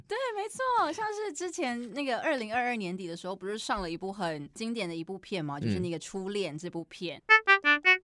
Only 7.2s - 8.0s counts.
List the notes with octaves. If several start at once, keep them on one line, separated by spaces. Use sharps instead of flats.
A4
G4
D4
F#4